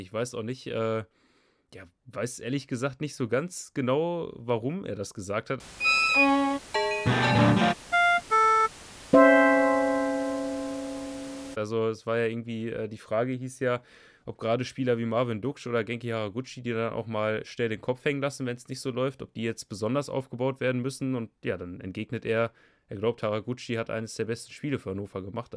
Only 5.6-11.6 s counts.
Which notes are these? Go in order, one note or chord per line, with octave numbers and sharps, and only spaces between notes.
E6 D#7
C#4
G#4 D#5 A5
D#7
B2 G3
D5 G#5 A5
A#2 D3 F#3 A3
G3 F4
F5
A4
C#4 C5 E5